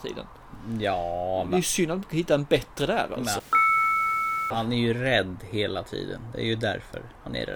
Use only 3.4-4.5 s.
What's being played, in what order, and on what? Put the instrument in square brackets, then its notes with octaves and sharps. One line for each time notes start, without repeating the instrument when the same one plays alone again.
[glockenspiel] E6 C#7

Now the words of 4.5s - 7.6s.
han är ju rädd hela tiden. Det är ju därför han är Ja, rädd.